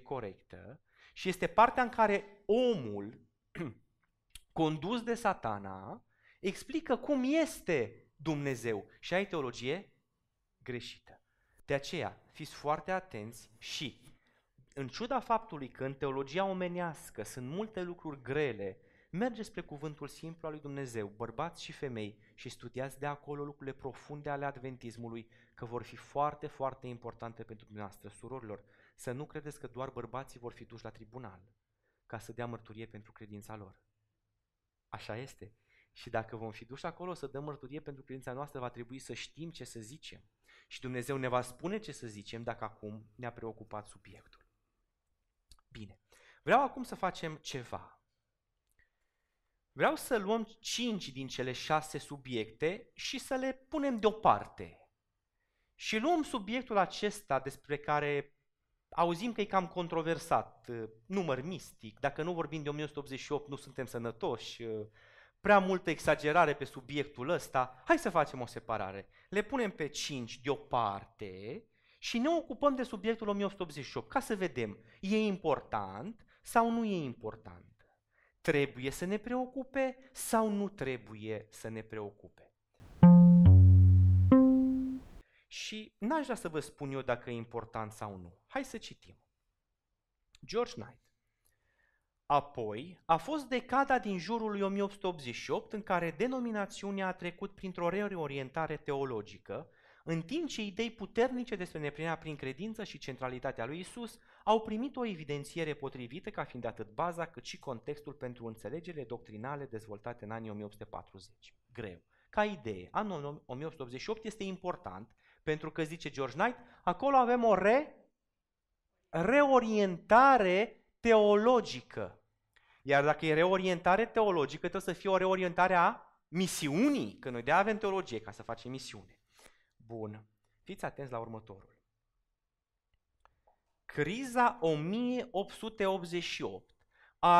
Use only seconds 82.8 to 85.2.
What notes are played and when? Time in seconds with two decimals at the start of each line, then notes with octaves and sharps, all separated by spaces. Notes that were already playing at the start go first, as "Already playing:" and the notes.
83.03 F3
83.46 F#2
84.32 C4